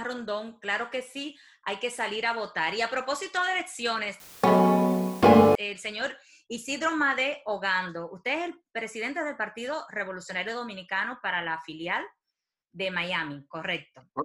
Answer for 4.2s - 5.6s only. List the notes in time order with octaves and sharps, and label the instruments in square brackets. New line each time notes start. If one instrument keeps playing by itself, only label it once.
[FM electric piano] F#3 [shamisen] G#3 A3 C#4 [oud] B3
[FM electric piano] G2 A3 A#3 [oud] D3 [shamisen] F4 B4 G#5